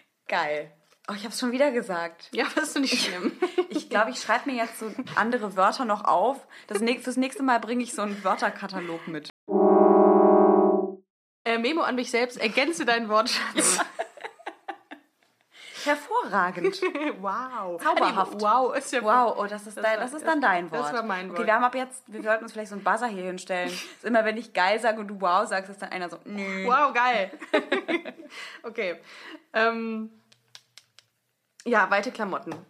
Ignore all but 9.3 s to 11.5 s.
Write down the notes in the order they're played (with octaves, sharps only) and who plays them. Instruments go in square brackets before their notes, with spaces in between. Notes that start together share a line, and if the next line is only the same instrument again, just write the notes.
[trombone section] G3 G#3 D#4 E4 F#4